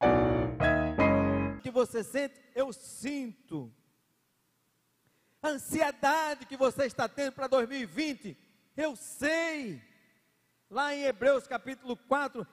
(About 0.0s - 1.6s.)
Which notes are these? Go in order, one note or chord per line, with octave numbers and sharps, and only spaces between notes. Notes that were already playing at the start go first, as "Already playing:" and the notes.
D1 B1 B2 D5 F#5 G#5
D#2 D#5 E5 G#6
F#1 G#3 C#4 D#5 B5 C7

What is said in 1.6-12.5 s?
que você sente, eu sinto. A ansiedade que você está tendo para 2020, eu sei. Lá em Hebreus capítulo 4,